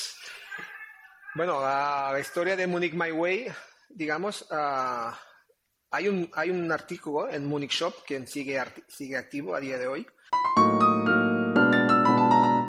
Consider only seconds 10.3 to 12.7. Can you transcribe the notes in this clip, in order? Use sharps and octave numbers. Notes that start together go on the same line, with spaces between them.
B5
C6
A2 F#3 A#3 D#4 C#6
D#6
A2 F#3 A#3 D#4 F6
B2 G#3 B3 D4 F6
A6
E6
B2 G#3 B3 D4 B5
A5
A#5
A#5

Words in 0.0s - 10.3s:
bueno, la, historia de Munich My Way, digamos, ah, hay, un, hay un artículo en Munich Shop que sigue, sigue activo a día de hoy,